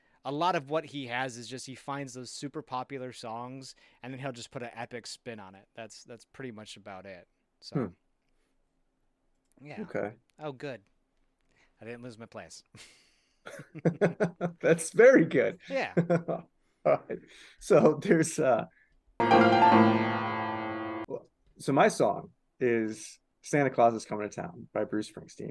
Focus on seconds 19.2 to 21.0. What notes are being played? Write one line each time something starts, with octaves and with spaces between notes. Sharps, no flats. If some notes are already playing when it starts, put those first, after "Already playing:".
Already playing: A2 F3 A#3 A#5
A2 F3 A#3 G5
F5
G5
A5
A2 F3 A#3